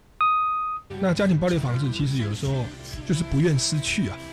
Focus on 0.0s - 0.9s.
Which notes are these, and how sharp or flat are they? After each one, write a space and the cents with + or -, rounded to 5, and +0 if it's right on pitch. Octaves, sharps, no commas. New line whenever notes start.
D#6 +5